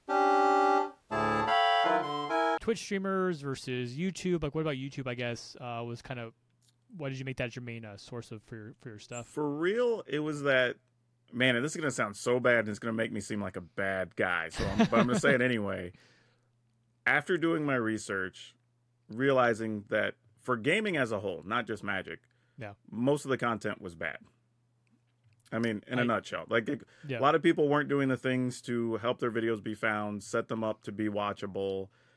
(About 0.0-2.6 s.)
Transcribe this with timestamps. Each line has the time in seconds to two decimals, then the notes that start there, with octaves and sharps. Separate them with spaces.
0.09 C#4 D4 G4
1.11 D2 A2 A3 E4 G#4 A5
1.47 A4 C#5 F5 G5 B5
1.85 D#3 F#3 E4 F4 B4
2.02 D3 C6
2.30 E4 A#4 G#5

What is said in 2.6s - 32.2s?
Twitch streamers versus YouTube. Like what about YouTube? I guess uh, was kind of why did you make that your main uh, source of for your for your stuff? For real, it was that man, and this is gonna sound so bad and it's gonna make me seem like a bad guy. So I'm, but I'm gonna say it anyway. After doing my research, realizing that for gaming as a whole, not just magic, Yeah. most of the content was bad. I mean, in a I- nutshell, like it- Yeah. a lot of people weren't doing the things to help their videos be found, set them up to be watchable.